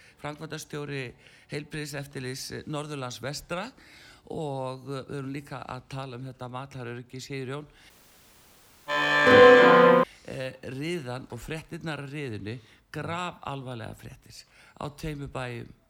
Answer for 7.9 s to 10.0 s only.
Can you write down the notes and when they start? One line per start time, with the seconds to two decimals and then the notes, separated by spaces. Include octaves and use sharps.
8.88 D3
9.27 C4 F#4 B4
9.56 F3 B3 C4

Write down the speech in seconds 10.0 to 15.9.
Eh, riðan og frettinnar að riðinu graf alvarlega frettis á teimu bæjum